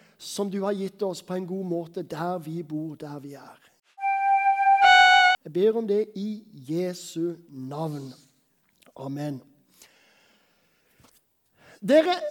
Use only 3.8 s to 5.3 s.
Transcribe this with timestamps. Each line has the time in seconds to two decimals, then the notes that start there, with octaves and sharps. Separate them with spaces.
3.99 G5
4.84 F#5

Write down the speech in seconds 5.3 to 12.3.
Jeg ber om det i Jesu navn. Amen. Dere,